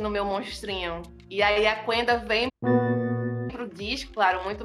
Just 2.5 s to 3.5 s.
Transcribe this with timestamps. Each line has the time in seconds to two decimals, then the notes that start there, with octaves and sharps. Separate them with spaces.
2.62 A#2 B3 F#4 A6